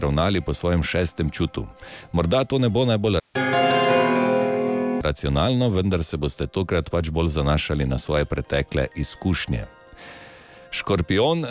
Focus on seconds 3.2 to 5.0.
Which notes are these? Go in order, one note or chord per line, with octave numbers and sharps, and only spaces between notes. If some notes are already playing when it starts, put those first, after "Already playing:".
C3 G#4
F4
E3 B3
C5
B2 B4
G#3 C4
B2
B3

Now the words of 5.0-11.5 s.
racionalno, vendar se boste tokrat pač bolj zanašali na svoje pretekle izkušnje. Škorpion,